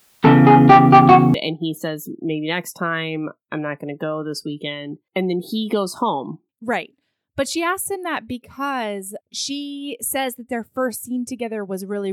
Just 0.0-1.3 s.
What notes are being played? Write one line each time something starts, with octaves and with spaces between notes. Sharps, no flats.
E2 C#3 E3 A4
G#4
G4
G4
F#4